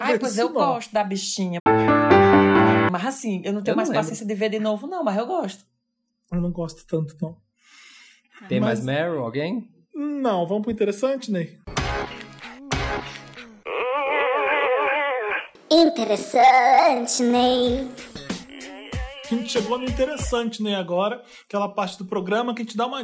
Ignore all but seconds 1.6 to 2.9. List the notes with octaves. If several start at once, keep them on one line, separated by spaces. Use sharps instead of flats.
A2 A4
D4
G2 G4
G2
A2